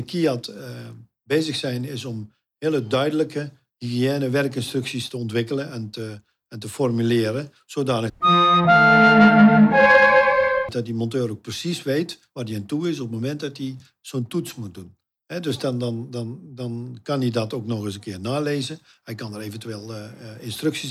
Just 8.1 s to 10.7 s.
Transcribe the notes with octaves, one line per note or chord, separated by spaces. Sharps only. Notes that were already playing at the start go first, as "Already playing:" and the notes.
F3 D#6
D#3 A3 F5
C5 C#5 G#5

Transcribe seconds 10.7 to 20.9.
dat die monteur ook precies weet waar hij aan toe is op het moment dat hij zo'n toets moet doen. Dus dan, dan, dan, dan kan hij dat ook nog eens een keer nalezen. Hij kan er eventueel eh, eh, instructies